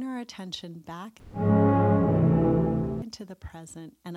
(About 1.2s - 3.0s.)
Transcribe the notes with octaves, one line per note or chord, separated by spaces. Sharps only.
G#2 F3 G#3 C#4
D2 C3 E3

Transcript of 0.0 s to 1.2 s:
our attention back